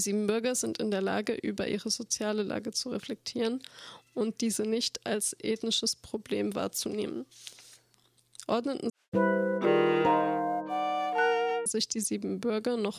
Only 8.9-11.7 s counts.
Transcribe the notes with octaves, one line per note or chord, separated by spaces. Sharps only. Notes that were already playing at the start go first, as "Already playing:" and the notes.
G3 E4 B4 C5
D#3 F4 G4 G#4 D5
D#4 C5 F5 A#5
D5 F#5
A#4 A5 F#6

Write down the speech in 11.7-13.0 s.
sich die Siebenbürger noch